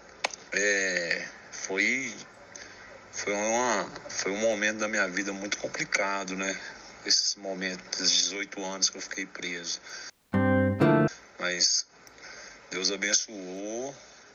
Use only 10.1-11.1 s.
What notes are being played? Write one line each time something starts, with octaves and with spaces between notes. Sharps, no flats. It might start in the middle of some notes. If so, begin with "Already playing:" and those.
G2 C4
D3 F3 A3 A#3 E4